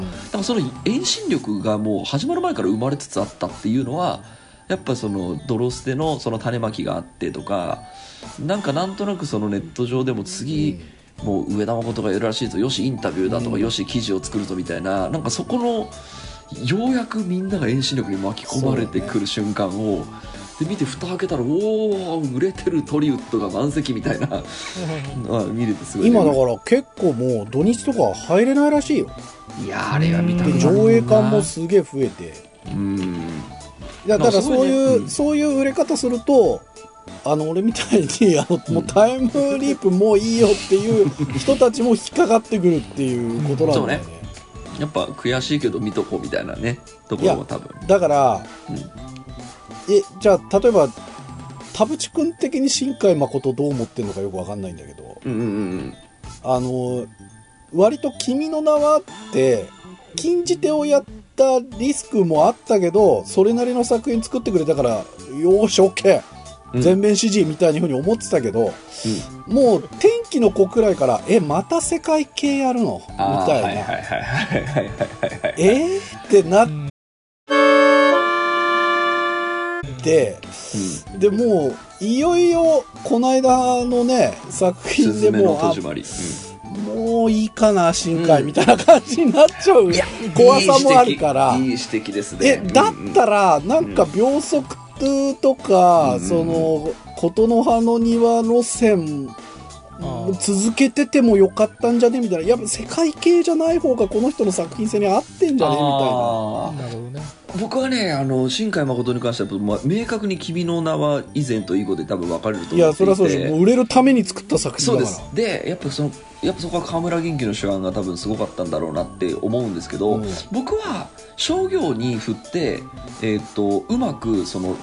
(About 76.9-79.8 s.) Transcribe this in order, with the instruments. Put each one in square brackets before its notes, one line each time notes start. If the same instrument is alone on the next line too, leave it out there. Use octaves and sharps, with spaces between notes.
[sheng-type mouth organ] D4 C#5 G6 [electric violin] A4
[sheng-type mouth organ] F4 [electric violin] D5